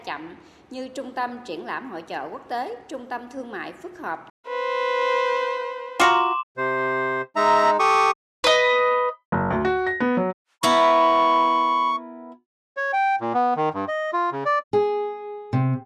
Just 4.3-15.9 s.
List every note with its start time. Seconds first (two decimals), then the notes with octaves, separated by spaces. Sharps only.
4.47 B4 C5
6.00 F4 F#4 A#5 C6 D6 E7
6.57 C3 C5
7.36 G#3 D#4 E5 A#5
7.79 G4 A4 C#6 D#6
8.44 B4 D#5
9.32 F#1
9.51 D2
9.65 F#4
9.87 A#6
10.00 B3
10.17 F#3
10.63 B3 E4 A#4 B5 C#6
12.77 C#5
12.93 G5
13.21 A#2
13.34 B3
13.56 D#3
13.74 G2
13.88 D#5
14.13 F4
14.32 C#3
14.46 D5
14.73 G#4
15.53 C3